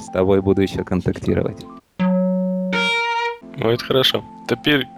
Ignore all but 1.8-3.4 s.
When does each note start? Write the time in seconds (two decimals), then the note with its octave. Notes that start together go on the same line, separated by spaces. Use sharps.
2.00 F#3
2.73 A#4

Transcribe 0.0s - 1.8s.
с тобой буду еще контактировать.